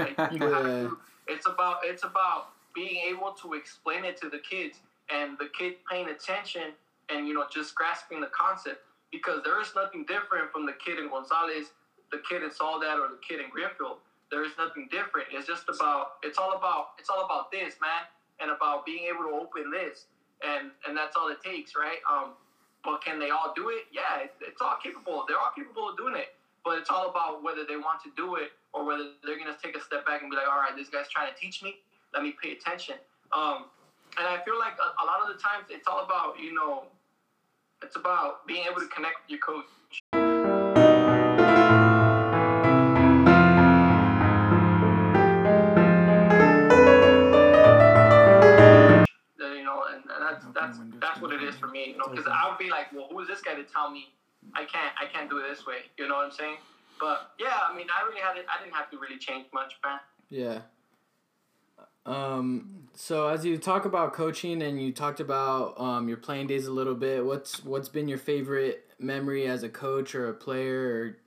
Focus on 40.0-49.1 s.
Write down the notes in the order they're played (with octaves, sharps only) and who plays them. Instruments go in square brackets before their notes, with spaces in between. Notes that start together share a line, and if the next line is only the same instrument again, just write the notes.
[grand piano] A#3 E4
G3
B2 D#4
B2
A3 F4
E4
F4
A2
A2
E3
C3 E4
F2 E4
F3 F4
F2
G#2
G#2
F3
A3
F3 G4
G#3
F3
G#3
G#4
D3 A4
F2 B4
C#5
F2 C#5
D3 D5
D#5
A2 D5
E5
A2 E5
D5
G3
G#4
A2 D#4
D4
F3 D#4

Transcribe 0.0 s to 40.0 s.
Like, you have to. It's about it's about being able to explain it to the kids and the kid paying attention and you know just grasping the concept because there is nothing different from the kid in Gonzales, the kid in Soledad, or the kid in Greenfield. There is nothing different. It's just about it's all about it's all about this, man, and about being able to open this, and and that's all it takes, right? Um, but can they all do it? Yeah, it's, it's all capable. They're all capable of doing it. But it's all about whether they want to do it or whether they're gonna take a step back and be like, all right, this guy's trying to teach me. Let me pay attention. Um, and I feel like a, a lot of the times it's all about you know, it's about being able to connect with your coach.